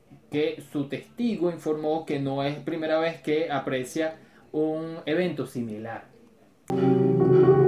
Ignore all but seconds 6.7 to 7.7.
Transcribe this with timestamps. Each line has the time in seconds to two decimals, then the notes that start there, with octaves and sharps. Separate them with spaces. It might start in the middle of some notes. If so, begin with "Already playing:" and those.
Already playing: C3 F#3 G4
6.82 C3
7.02 E3
7.20 C#3 F#4
7.39 C#3 F#4
7.48 G4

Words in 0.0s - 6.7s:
que su testigo informó que no es primera vez que aprecia un evento similar